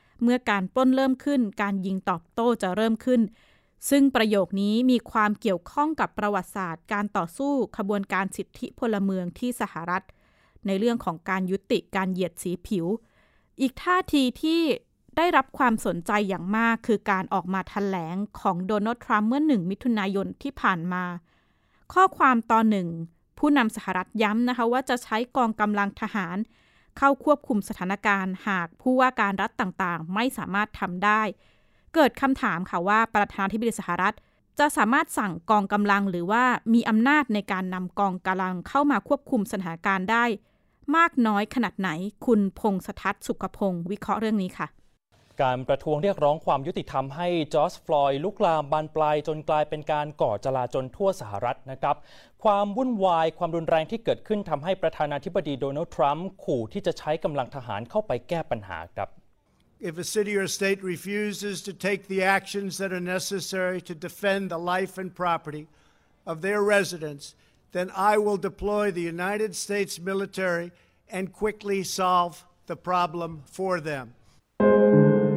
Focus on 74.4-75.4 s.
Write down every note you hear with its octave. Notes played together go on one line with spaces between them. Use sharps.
G#3 C5
D3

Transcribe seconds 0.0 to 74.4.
เมื่อการปล้นเริ่มขึ้น การยิงตอบโต้จะเริ่มขึ้นซึ่งประโยคนี้มีความเกี่ยวข้องกับประวัติศาสตร์ การต่อสู้ขบวนการสิทธิพลเมืองที่สหรัฐในเรื่องของการยุติการเหยียดสีผิวอีกท่าทีที่ได้รับความสนใจอย่างมากคือการออกมาแถลงของโดนัลด์ทรัมป์เมื่อหนึ่งมิถุนายนที่ผ่านมาข้อความตอนหนึ่งผู้นำสหรัฐย้ำนะคะว่าจะใช้กองกำลังทหารเข้าควบคุมสถานการณ์ หากผู้ว่าการรัฐต่างๆ ไม่สามารถทำได้เกิดคำถามค่ะว่าประธานาธิบดีสหรัฐจะสามารถสั่งกองกำลังหรือว่ามีอำนาจในการนำกองกำลังเข้ามาควบคุมสถานการณ์ได้มากน้อยขนาดไหนคุณพงษทัศน์สุขพงศ์วิเคราะห์เรื่องนี้ค่ะการประท้วงเรียกร้องความยุติธรรมให้จอร์จฟลอยด์ลุกลามบานปลายจนกลายเป็นการก่อจลาจลทั่วสหรัฐนะครับความวุ่นวายความรุนแรงที่เกิดขึ้นทำให้ประธานาธิบดีโดนัลด์ทรัมป์ขู่ที่จะใช้กำลังทหารเข้าไปแก้ปัญหาครับ If a city or state refuses to take the actions that are necessary to defend the life and property of their residents, then I will deploy the United States military and quickly solve the problem for them.